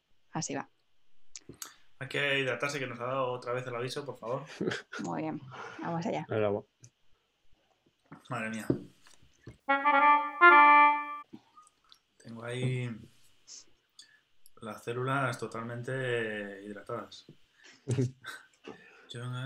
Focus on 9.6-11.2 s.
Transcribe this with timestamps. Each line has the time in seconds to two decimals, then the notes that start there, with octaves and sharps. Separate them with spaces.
9.69 C#4
9.85 D4
9.93 C#4
10.00 D4
10.42 F4
10.51 D4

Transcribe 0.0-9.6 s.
Así va. Hay que hidratarse, que nos ha dado otra vez el aviso, por favor. Muy bien, vamos allá. Madre mía.